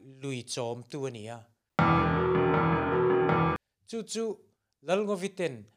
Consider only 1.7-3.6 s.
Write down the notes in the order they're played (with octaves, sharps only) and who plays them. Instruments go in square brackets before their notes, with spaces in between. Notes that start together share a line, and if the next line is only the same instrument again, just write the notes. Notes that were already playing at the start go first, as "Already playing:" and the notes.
[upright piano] E2
E1
B2
E1
E2
E1
B2
E1
E2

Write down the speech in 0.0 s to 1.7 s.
lui chom tu ania